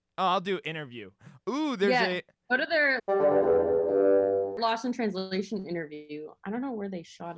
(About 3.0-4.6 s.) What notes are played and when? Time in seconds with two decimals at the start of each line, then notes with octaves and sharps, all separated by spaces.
3.08 G3
3.19 D3
3.31 G2
3.42 E2
3.88 G2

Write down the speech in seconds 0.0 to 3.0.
oh, I'll do interview. Ooh, there's Yeah. a Go to their